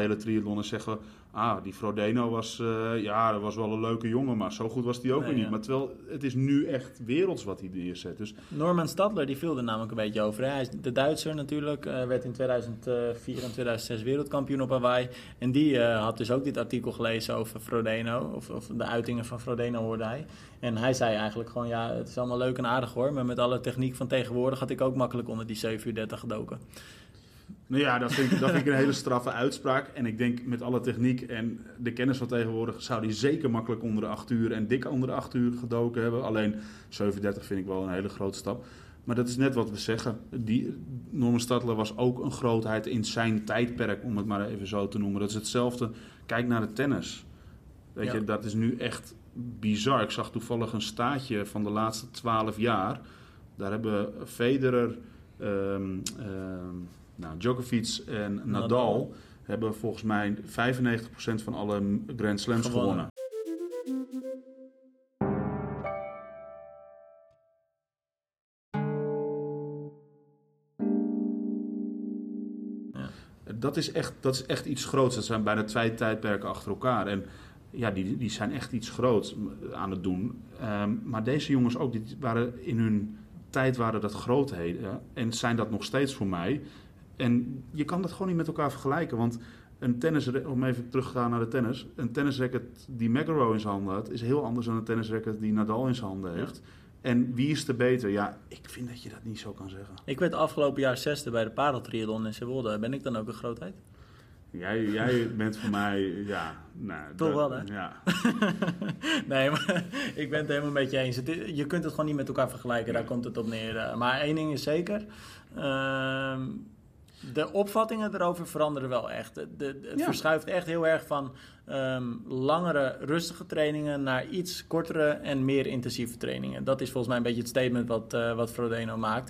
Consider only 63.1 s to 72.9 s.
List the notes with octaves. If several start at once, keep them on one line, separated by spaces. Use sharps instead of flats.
C5
A4
E4
F4
B4
C4
C4
C5
D2 G#2 C3 G3 G#3
D5 E5 G5 D6 C#7
D3 G#3 C#4
G#3 A#3 D4 G4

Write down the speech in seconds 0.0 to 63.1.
hele triathlon. En zeggen we, ah, die Frodeno was, eh, ja, dat was wel een leuke jongen, maar zo goed was die ook Nee, weer niet. Maar terwijl, het is nu echt werelds wat hij neerzet. Dus Norman Stadler, die viel er namelijk een beetje over. hè. Hij is de Duitser natuurlijk, eh, werd in 2004 en 2006 wereldkampioen op Hawaii. En die eh, had dus ook dit artikel gelezen over Frodeno, of, of de uitingen van Frodeno hoorde hij. En hij zei eigenlijk gewoon, ja, het is allemaal leuk en aardig hoor, maar met alle techniek van tegenwoordig had ik ook makkelijk onder die 7 uur 30 gedoken. Nou ja, dat vind, ik, dat vind ik een hele straffe uitspraak. En ik denk met alle techniek en de kennis van tegenwoordig zou die zeker makkelijk onder de 8 uur en dik onder de 8 uur gedoken hebben. Alleen 37 vind ik wel een hele grote stap. Maar dat is net wat we zeggen. Die, Norman Stadler was ook een grootheid in zijn tijdperk, om het maar even zo te noemen. Dat is hetzelfde. Kijk naar de tennis. Weet Ja. je, dat is nu echt bizar. Ik zag toevallig een staatje van de laatste 12 jaar. Daar hebben Federer, ehm, nou, Djokovic en Nadal, Nadal. hebben volgens mij 95% van alle Grand Slams gewonnen.